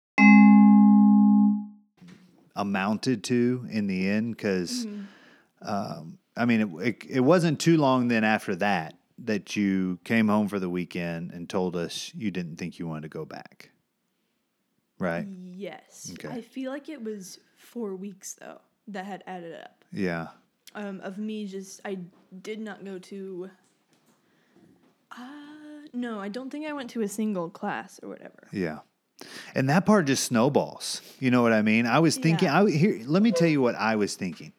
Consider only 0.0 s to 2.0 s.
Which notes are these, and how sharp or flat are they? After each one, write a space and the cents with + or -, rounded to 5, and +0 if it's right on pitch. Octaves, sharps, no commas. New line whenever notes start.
G#3 +0 C4 +35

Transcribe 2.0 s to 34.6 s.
amounted to in the end because um, I mean, it, it, it wasn't too long then after that that you came home for the weekend and told us you didn't think you wanted to go back. Right? Yes. Okay. I feel like it was four weeks though that had added up. Yeah. Um, of me just I did not go to. Uh, no, I don't think I went to a single class or whatever. Yeah. And that part just snowballs. You know what I mean? I was thinking, Yeah. I, here, let me tell you what I was thinking.